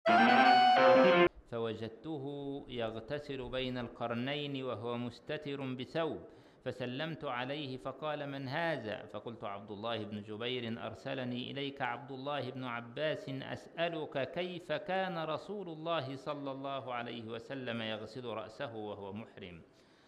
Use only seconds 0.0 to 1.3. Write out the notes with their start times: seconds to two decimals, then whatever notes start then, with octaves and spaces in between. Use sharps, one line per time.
0.06 E5
0.09 A2 F5
0.18 A#2 G5
0.27 B2 F#5
0.35 C3 G5
0.44 F#5
0.77 C3 C5
0.86 B2
0.95 C3
1.04 F#3
1.12 F3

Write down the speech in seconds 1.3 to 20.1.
فوجدته يغتسل بين القرنين وهو مستتر بثوب فسلمت عليه فقال من هذا؟ فقلت عبد الله بن جبير أرسلني إليك عبد الله بن عباس أسألك كيف كان رسول الله صلى الله عليه وسلم يغسل رأسه وهو محرم.